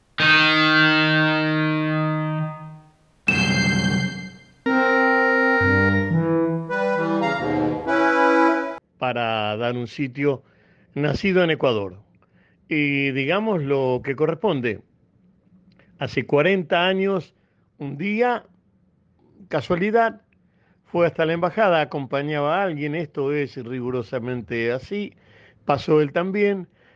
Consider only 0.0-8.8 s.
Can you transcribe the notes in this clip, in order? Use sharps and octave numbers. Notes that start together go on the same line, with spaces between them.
D#3 D#4
C2 F#2 G6 C7 E7
C4 A#4
G2
E3
G3 B4
E3 G3
C#3 F5 A#5
D#2 G#2 B2
C#4 E4 B4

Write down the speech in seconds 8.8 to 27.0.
para dar un sitio, nacido en Ecuador. Y digamos lo que corresponde. Hace 40 años, un día, casualidad, fue hasta la embajada, acompañaba a alguien, esto es rigurosamente así, pasó él también,